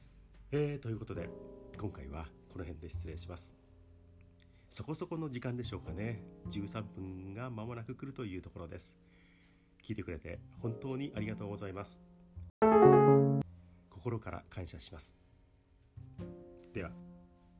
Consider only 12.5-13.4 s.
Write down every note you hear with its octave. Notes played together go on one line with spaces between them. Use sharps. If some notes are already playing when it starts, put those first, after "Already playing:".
A3 A4
G#4
C#3 F#4
G#4
C#3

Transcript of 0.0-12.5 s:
えー、ということで今回はこの辺で失礼します。そこそこの時間でしょうかね。13分が間もなく来るというところです。聞いてくれて本当にありがとうございます。